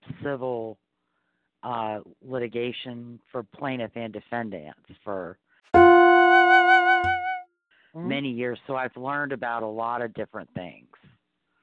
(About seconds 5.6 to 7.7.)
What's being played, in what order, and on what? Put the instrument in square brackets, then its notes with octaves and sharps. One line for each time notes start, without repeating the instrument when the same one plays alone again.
[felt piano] F4 [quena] F#5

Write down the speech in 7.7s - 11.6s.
mm-hmm. many years, so I've learned about a lot of different things